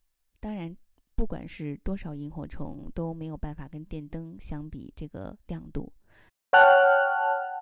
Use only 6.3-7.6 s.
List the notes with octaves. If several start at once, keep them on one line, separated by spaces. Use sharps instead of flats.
C#5 F#5 G5 A5 F6 F#6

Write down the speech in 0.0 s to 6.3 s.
当然，不管是多少萤火虫，都没有办法跟电灯相比这个亮度。